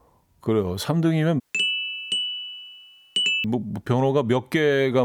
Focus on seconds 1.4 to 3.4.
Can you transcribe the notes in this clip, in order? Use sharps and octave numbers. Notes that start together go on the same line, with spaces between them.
E7
F#7
F#7
F#7
E7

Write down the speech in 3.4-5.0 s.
뭐, 뭐 변호가 몇 개가